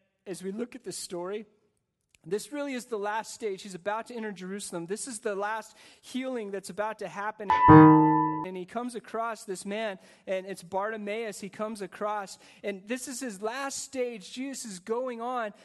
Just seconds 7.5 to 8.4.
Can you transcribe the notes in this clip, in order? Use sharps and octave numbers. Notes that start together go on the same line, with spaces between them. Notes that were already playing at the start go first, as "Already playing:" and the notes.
Already playing: A5 B5
D#3